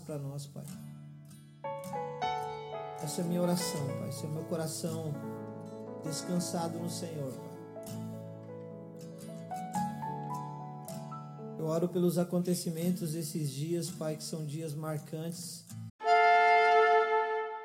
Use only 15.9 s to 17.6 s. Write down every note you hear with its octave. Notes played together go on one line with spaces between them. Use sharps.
A4 F5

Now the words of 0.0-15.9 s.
para nós, Pai. Essa é minha oração, Pai. Esse é meu coração descansado no Senhor, Pai. Eu oro pelos acontecimentos desses dias, Pai, que são dias marcantes.